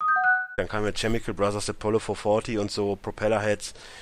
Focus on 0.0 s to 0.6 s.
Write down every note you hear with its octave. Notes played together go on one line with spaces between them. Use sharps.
D#6
G6
F#5
F#6